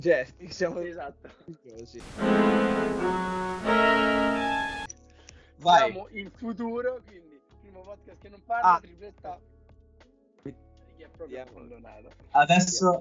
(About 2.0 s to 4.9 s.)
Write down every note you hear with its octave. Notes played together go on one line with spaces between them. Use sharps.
E3 F3 G#3 A3 B3 C4
F#3
A3 C#4 A#4 D#5 E5
G#5 A5